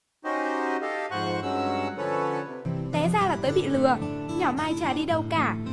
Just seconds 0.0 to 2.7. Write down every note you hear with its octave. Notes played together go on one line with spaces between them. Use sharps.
C#4 D#4 F#4 G4 C5 D#5
G4 A4 D#5 F5
F2 G#2 C5 F#5 C#6 F#6
G2 F#3 G#3 C#4 F#5 E6
D3 F3 C#4 A4 B4 C#5
C3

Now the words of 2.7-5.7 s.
Té ra là tớ bị lừa. Nhỏ Mai chả đi đâu cả,